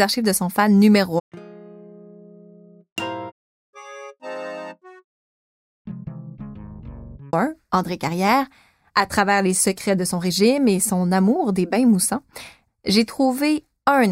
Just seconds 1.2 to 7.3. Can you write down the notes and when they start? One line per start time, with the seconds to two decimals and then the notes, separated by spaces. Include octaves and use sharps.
1.34 F3 G#3
2.98 G2 A#2 E4 A#4 C5 F5 F7
3.75 G#4 C#5 D6
4.22 F3 G#3 C4 D#4 A5 A#5
4.84 F#4
5.87 C3 F3 G#3
6.07 C3 D#3 E3 G#3
6.38 E1 C#3 G#3
6.55 D#1 D#2 G#2
6.83 F#1 C#2 A#2
7.19 C#3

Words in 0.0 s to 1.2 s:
archives de son fan numéro